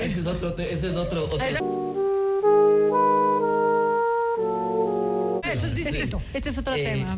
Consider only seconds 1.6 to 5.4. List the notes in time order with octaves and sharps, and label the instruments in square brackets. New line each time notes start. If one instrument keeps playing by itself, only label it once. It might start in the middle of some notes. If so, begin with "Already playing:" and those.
Already playing: [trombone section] D3 G3 A#3 F#4
G4
D#3 G#3 G#4
B4
A#4
A#2 F#3 A#3 A4
G#4